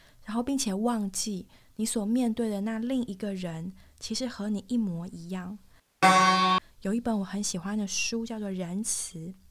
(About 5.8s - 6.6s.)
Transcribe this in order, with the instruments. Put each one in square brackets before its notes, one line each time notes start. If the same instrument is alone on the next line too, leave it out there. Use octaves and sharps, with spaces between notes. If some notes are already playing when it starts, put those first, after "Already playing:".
[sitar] F#3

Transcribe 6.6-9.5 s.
有一本我很喜欢的书，叫做《仁慈》，